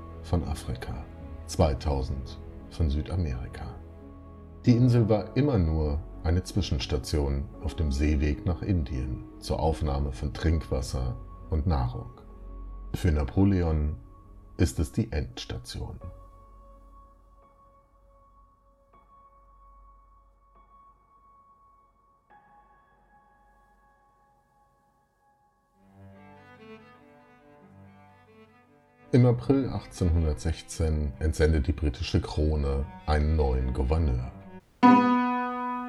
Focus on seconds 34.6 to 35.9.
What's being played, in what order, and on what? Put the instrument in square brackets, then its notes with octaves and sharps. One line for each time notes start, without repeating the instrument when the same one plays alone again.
[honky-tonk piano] B3